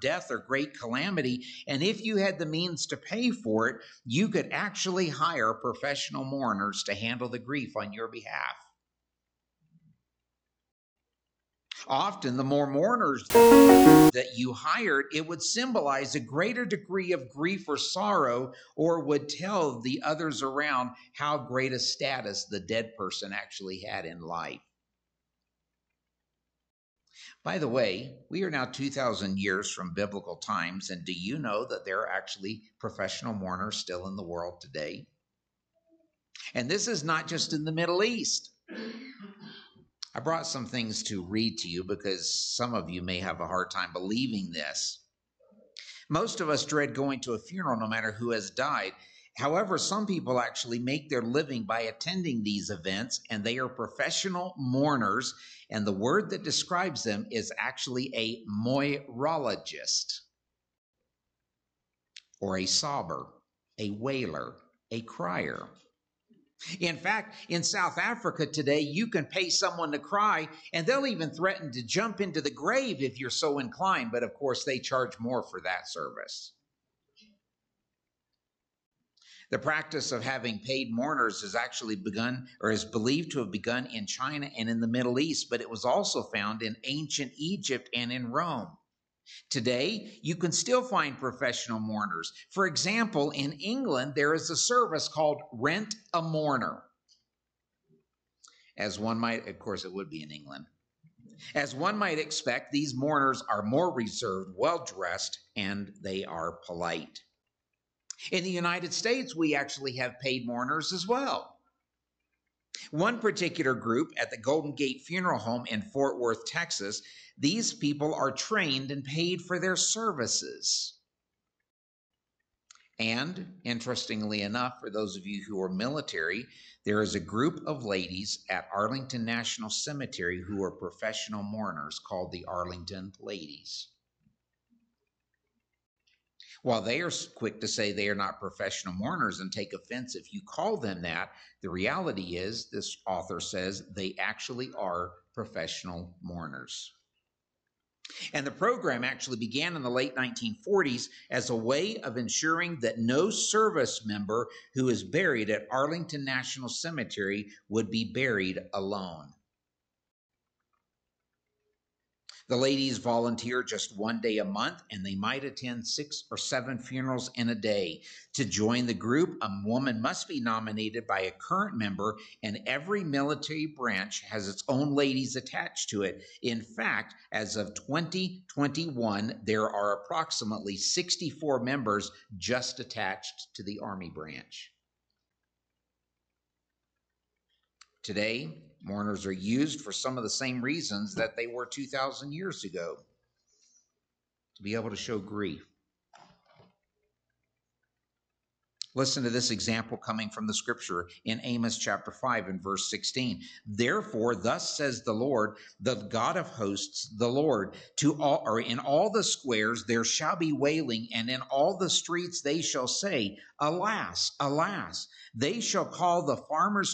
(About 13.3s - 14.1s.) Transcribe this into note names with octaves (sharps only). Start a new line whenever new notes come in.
A#3
C#4
F#4
D#3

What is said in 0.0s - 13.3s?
death or great calamity. And if you had the means to pay for it, you could actually hire professional mourners to handle the grief on your behalf. Often, the more mourners